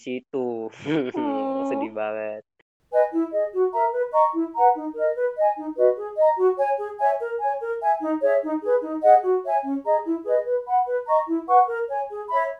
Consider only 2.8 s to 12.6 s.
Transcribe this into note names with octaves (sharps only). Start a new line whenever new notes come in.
B4 D#5 G#5
E4
G#4 D#5
F#4
A#4 E5 A#5
B4
D#5 A#5 C#6
E4
B4 F#5 A#5
D#4
A#4 D#5
B4
D#5 G#5
D#4
F#4 B4 D#5
G#4
D#5 A#5
F#4
C#5 G#5
G#4
C#5 E5 G#5
A#4
C#5 G#5
A#4
E5 G#5
D#4
G#4 C#5 E5
D#4
G#4 B4
D#4
G#4 D#5 F#5
F#4
C#5 E5 G#5
C#4
G#4 D#5 A#5
E4
G#4 B4 D#5
B4
F#5 B5
B4
D#5 A#5 C#6
E4
B4 F#5 C#6
A#4
C#5 G#5
G#4
C#5 E5 B5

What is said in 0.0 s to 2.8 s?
situ. Hmm. Sedih banget.